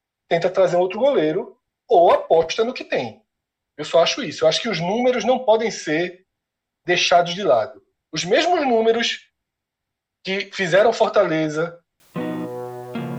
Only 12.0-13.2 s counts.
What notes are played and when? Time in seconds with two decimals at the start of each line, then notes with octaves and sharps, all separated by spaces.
12.16 B2 F3 B3 D#4
12.95 C#3 F3 A#3